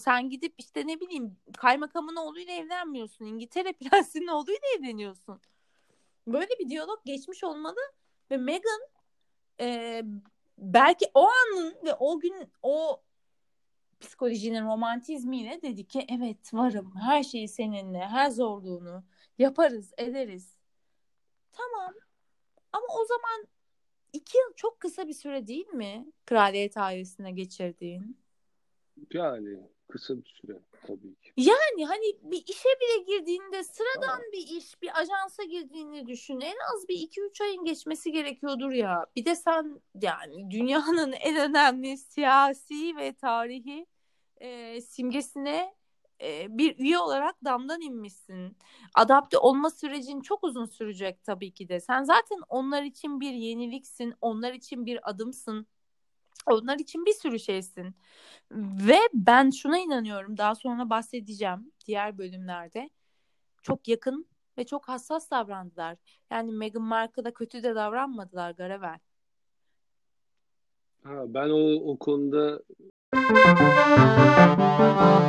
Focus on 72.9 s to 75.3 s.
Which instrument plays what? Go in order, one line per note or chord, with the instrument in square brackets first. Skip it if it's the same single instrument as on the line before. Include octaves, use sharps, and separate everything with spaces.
[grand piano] C4 [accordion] C5
[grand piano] A3
[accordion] C5
[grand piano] F3
[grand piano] D3 [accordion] C5
[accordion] D4
[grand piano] C3 [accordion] A3
[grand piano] C3 [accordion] D4
[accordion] D3 [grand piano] F3
[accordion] D3 [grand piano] G3
[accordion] G3 [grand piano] A3
[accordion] D3 [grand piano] F3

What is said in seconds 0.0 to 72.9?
Sen gidip işte ne bileyim kaymakamın oğluyla evlenmiyorsun. İngiltere prensinin oğluyla evleniyorsun. Böyle bir diyalog geçmiş olmalı ve Meghan e, belki o anın ve o gün o psikolojinin romantizmiyle dedi ki evet varım her şeyi seninle her zorluğunu yaparız ederiz. Tamam ama o zaman iki yıl çok kısa bir süre değil mi kraliyet ailesine geçirdiğin? Yani kısa bir süre tabii ki. Yani hani bir işe bile girdiğinde sıradan Aa. bir iş bir ajansa girdiğini düşün. En az bir iki üç ayın geçmesi gerekiyordur ya. Bir de sen yani dünyanın en önemli siyasi ve tarihi e, simgesine bir üye olarak damdan inmişsin. Adapte olma sürecin çok uzun sürecek tabii ki de. Sen zaten onlar için bir yeniliksin, onlar için bir adımsın. Onlar için bir sürü şeysin. Ve ben şuna inanıyorum. Daha sonra bahsedeceğim diğer bölümlerde. Çok yakın ve çok hassas davrandılar. Yani Meghan Markle'a kötü de davranmadılar Garavel. Ha, ben o, o konuda